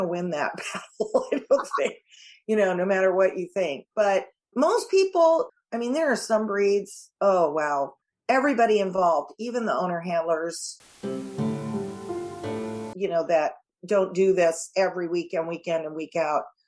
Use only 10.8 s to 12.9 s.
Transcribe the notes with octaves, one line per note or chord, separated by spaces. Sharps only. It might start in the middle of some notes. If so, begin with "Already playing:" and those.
C3 G3 C4
A2 D3 A3
G3
F4
A2 A3 D4